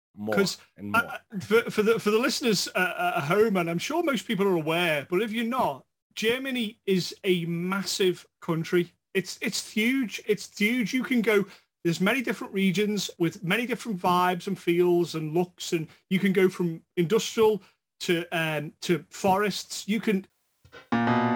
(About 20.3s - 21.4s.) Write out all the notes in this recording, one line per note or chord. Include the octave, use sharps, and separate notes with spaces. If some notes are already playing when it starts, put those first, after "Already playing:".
A#2
B2